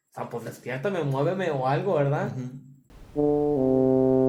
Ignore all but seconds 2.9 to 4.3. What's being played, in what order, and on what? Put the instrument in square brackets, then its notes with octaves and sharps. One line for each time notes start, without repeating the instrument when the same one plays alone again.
[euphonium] D3
C3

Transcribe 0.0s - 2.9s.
sea, pues despiértame, muéveme o algo, ¿verdad? Ujú.